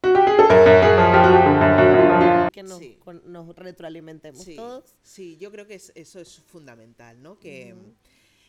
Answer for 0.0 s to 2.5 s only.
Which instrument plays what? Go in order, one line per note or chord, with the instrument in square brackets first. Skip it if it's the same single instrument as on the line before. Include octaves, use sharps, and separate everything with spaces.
[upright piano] F#4
G4
G#4
A4
[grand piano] F#2 [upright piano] A#4
[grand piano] F#2
[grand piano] F#2 [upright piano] G#4
[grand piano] F3
[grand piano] F3 [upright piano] G4
[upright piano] F#4
[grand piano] F3 [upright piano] G4
[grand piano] D3
F#2
[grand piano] F#2 [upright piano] F#4
[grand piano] F#2 [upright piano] F4
[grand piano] F3
[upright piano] F4